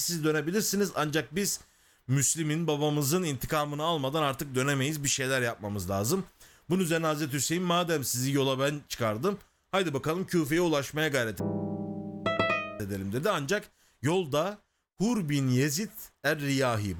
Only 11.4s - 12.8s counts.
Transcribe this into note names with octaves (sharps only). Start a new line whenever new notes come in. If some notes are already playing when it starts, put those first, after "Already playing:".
Already playing: G#2 E3 G3
E5
E5
D#5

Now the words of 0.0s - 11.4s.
siz dönebilirsiniz ancak biz Müslim'in babamızın intikamını almadan artık dönemeyiz bir şeyler yapmamız lazım. Bunun üzerine Hazreti Hüseyin madem sizi yola ben çıkardım haydi bakalım Küfe'ye ulaşmaya gayret